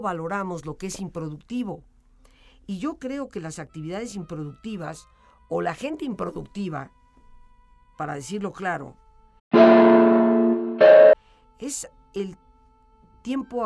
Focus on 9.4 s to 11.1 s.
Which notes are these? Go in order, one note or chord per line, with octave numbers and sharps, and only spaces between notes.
A#3 F4 G#4 A4 D#5 E5
A4 C5 C#5 D#5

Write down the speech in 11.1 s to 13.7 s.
es el tiempo,